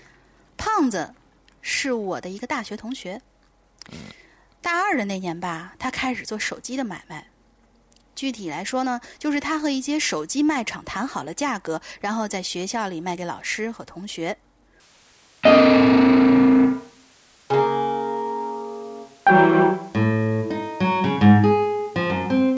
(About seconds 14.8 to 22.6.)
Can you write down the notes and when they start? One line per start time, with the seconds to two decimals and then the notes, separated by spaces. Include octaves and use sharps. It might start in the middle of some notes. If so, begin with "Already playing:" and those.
15.45 C4 A4 A#4 D#5
17.50 C#3 A#3
19.27 E3 F#3 G3 G5
19.95 A2
20.50 D#4
20.80 F#3
21.04 C#3
21.21 G#2
21.44 G#4
21.96 F3
22.10 F#2
22.30 C4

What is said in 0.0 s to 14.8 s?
胖子是我的一个大学同学。大二的那年吧，他开始做手机的买卖。具体来说呢，就是他和一些手机卖场谈好了价格，然后在学校里卖给老师和同学，